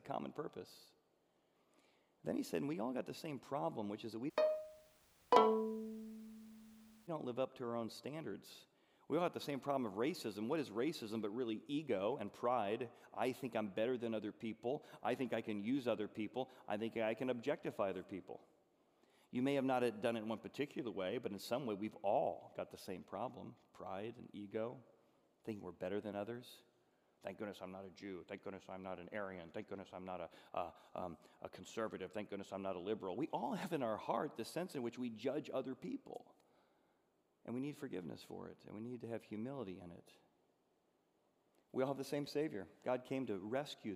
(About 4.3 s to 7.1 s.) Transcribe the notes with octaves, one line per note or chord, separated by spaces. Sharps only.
D#5
A3 B4